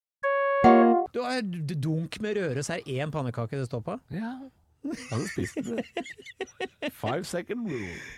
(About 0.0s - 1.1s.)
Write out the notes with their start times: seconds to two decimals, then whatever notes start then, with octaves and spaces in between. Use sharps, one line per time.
0.23 C#5
0.64 A#3 F4 G4 D#5 F#5